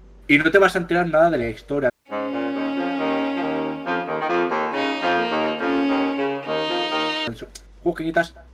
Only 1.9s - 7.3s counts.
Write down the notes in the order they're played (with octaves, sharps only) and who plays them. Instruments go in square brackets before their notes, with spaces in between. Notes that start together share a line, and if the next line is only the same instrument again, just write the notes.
[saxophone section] G#2 [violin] C#4
[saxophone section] A#2
D#2 D#3
F2 F3
D#2 D#3
F3
D#2 D#3
F2 F3
D#2 D#3
D#3
F2 F3
D#2 D#3
[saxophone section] C#3 [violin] D#4
[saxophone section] F2 F3
[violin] A#3
[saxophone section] D#2 D#3
[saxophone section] F2 F3 [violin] C#4
[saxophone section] D#2 D#3
C#3
[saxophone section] D#2 D#3 [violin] D#4
[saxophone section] F2 F3
D#2 D#3